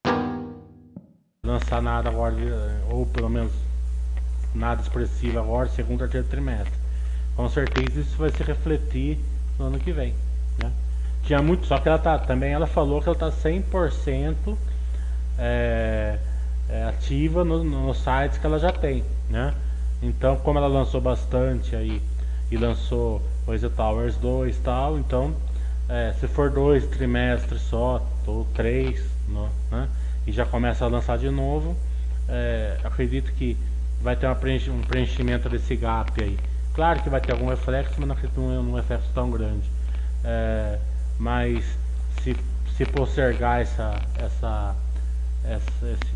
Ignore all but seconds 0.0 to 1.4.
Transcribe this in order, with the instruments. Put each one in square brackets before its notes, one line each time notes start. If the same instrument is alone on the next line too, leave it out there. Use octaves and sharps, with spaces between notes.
[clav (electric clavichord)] G1 D#2 B3 G4 A#4 G#5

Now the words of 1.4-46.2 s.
lançar nada agora, ou pelo menos nada expressivo agora, segundo ou terceiro trimestre. Com certeza isso vai se refletir no ano que vem. Né? Tinha muito, só que ela tá, também ela falou que ela está 100% é, é, ativa nos no sites que ela já tem. Né? Então, como ela lançou bastante aí e lançou Easy Towers 2 e tal, então é, se for dois trimestres só, ou três, no, né, e já começa a lançar de novo, é, acredito que vai ter preenche, um preenchimento desse gap aí. Claro que vai ter algum reflexo, mas não acredito num reflexo tão grande. É, mas se, se postergar essa, essa, essa,